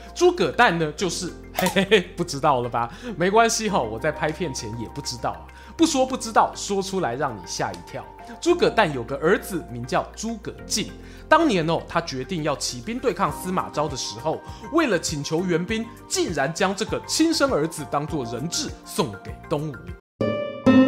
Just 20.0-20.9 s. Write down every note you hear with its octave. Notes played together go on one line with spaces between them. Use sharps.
D5
C4